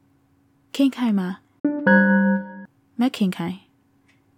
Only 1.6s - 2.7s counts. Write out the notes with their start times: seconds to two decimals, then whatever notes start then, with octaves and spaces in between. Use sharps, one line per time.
1.65 D4
1.86 G3 C5 A#5 F#6 G#6